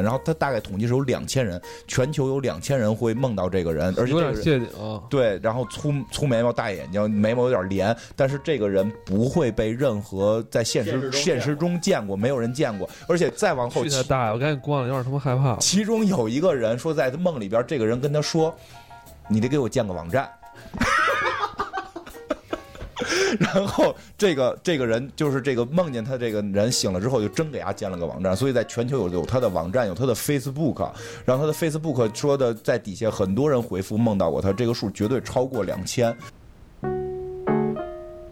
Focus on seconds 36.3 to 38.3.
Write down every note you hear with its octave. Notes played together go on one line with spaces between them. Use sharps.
C#2 F#4
D3 A3 F#4 G#4 A4 D5
F4 D#5